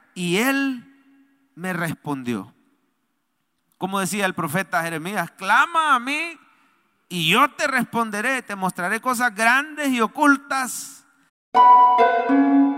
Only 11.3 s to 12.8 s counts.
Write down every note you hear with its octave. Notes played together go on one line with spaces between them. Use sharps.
F#5 B5
B4 C5 F5
C#4